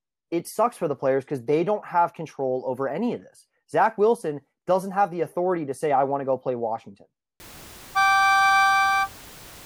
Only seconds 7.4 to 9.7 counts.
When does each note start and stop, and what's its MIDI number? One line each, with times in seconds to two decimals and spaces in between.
7.96 9.03 79
7.96 9.03 86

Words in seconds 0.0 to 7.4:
it sucks for the players because they don't have control over any of this. Zach Wilson doesn't have the authority to say, I want to go play Washington.